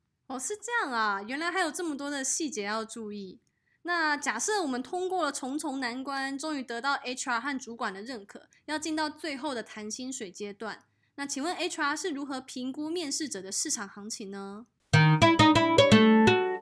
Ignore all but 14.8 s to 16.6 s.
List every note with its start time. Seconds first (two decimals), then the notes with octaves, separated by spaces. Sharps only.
14.93 D#3
15.22 E4
15.39 D#4
15.55 E4
15.78 C#5
15.92 A3
16.27 F#4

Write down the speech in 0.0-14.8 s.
哦，是这样啊，原来还有这么多的细节要注意。那假设我们通过了重重难关，终于得到 HR 和主管的认可，要进到最后的谈薪水阶段。那请问 HR 是如何评估面试者的市场行情呢？